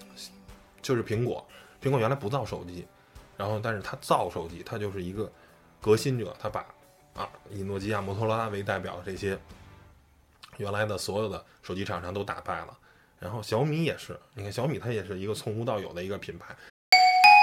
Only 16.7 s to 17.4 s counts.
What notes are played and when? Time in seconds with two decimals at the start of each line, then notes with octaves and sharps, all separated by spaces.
16.92 F#5
17.24 G#5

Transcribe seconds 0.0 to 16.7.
就是苹果，苹果原来不造手机，然后但是它造手机，它就是一个革新者，它把啊以诺基亚、摩托罗拉为代表的这些原来的所有的手机厂商都打败了。然后小米也是，你看小米它也是一个从无到有的一个品牌，